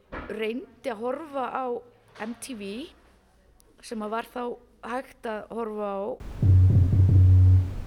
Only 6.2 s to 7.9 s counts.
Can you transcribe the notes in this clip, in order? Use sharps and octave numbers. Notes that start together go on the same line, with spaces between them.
F#2
F#2
F2
F#2
F#2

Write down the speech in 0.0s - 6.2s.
reyndi að horfa á MTV sem að var þá hægt að horfa á